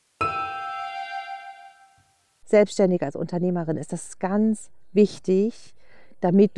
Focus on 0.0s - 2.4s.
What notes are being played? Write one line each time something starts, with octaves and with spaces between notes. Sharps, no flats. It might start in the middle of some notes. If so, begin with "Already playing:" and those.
F5 G5 E6 D#7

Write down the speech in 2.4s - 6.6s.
Selbstständige, als Unternehmerin ist das ganz wichtig, damit